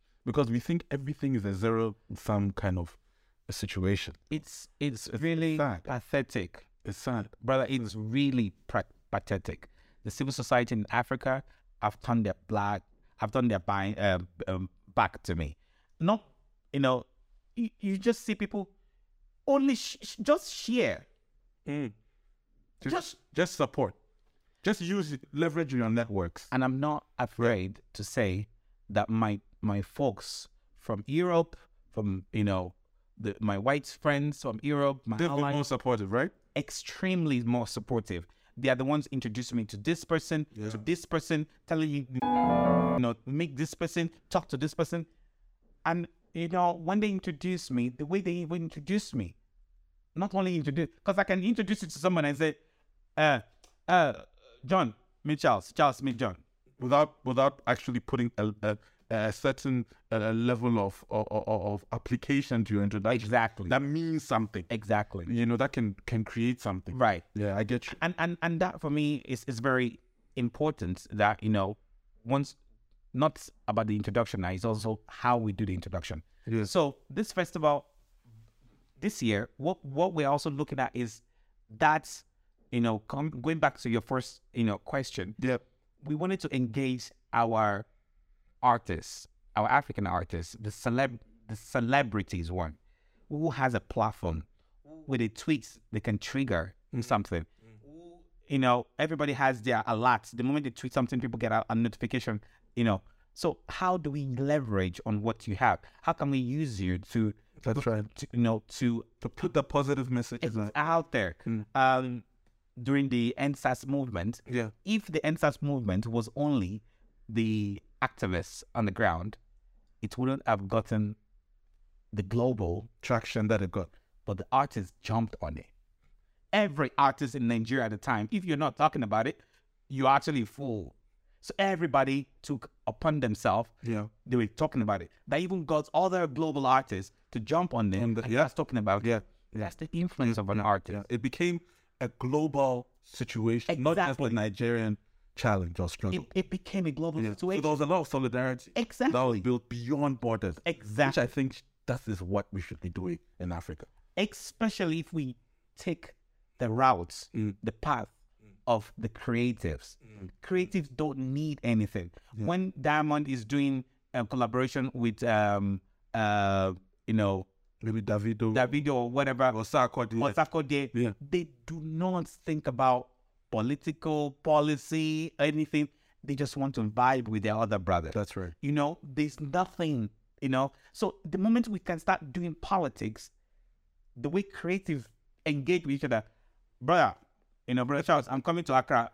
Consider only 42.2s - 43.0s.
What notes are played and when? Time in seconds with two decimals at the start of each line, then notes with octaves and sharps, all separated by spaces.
42.22 B3 G#5
42.36 F5
42.43 F1
42.50 D5
42.65 F2 C#5
42.78 D5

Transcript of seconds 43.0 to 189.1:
know, make this person, talk to this person. And, you know, when they introduce me, the way they even introduce me, not only introduce, because I can introduce you to someone and say, uh, uh, John, meet Charles, Charles, meet John. Without without actually putting a, a, a certain uh level of, of of application to your introduction. Exactly. That means something. Exactly. You know, that can can create something. Right. Yeah, I get you. and and and that for me is is very important that you know once not about the introduction now it's also how we do the introduction Yes. so this festival this year what what we're also looking at is that you know com- going back to your first you know question Yeah. we wanted to engage our artists, our African artists, the celeb, the celebrities one, who has a platform with a tweet they can trigger mm. something. Mm. You know, everybody has their alerts. The moment they tweet something, people get a, a notification. You know, so how do we leverage on what you have? How can we use you to, That's right. to you know, to To put the positive message it's out. out there. Mm. Um, during the EndSARS movement, Yeah. if the EndSARS movement was only the activists on the ground, it wouldn't have gotten the global, Traction that it got. but the artists jumped on it. Every artist in Nigeria at the time, if you're not talking about it, you're actually a fool. So everybody took upon themselves, Yeah. they were talking about it. They even got other global artists to jump on them the- and yeah. talking about it. Yeah. That's the influence of an artist. Yeah. It became a global situation, not just Exactly. a Nigerian challenge or struggle. It, it became a global Yeah. So there was a lot of solidarity Exactly. that was built beyond borders. Exactly. Which. I think that is what we should be doing in Africa. Especially if we take the routes, Mm. the path of the creatives. Creatives don't need anything. When Diamond is doing a collaboration with, um, uh, you know, Maybe Davido Davido or whatever, or Sarkodie. or Sarkodie, Yeah. they do not think about political policy, anything. They just want to vibe with their other brother. That's right. You know, there's nothing, you know. So the moment we can start doing politics, the way creative engage with each other, brother, you know, brother Charles, I'm coming to Accra.